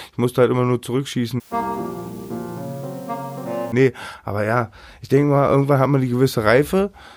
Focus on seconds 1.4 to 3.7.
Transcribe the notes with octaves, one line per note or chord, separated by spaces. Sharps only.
C2 A#3
A#2 F3
C2
A#2 F3
C#3
F#3 C4
C#3 A#3
F#3 C4
A#2